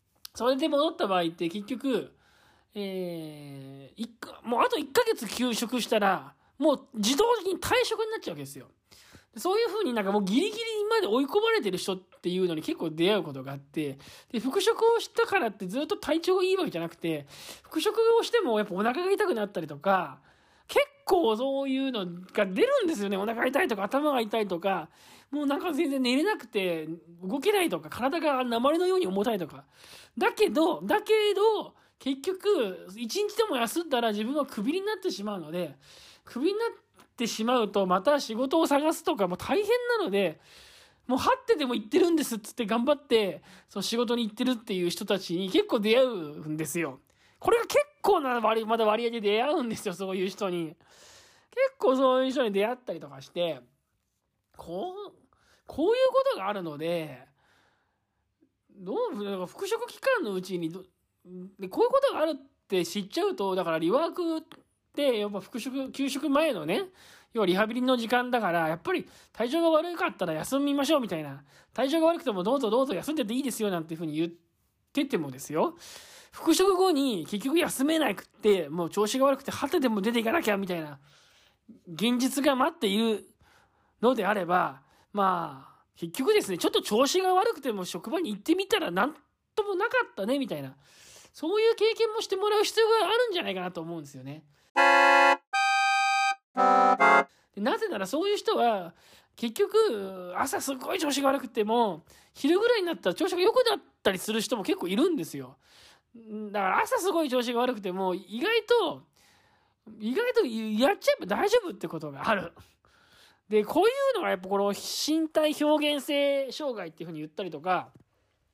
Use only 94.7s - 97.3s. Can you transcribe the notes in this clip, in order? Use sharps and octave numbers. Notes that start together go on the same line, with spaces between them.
C#4 F4 C5 G#5 A5 B5
G5 D#6 G6
G3 B3 C4
F#3 A3 C#4 G#4 C5 F5